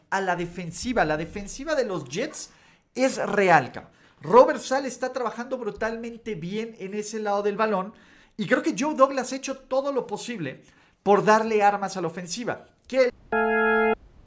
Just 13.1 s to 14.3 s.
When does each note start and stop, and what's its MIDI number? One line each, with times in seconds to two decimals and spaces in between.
13.32 13.93 57
13.32 13.93 69
13.32 13.93 77
13.32 13.93 80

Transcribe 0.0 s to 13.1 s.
a la defensiva. La defensiva de los Jets es real, cabrón. Robert Sale está trabajando brutalmente bien en ese lado del balón. Y creo que Joe Douglas ha hecho todo lo posible por darle armas a la ofensiva. Que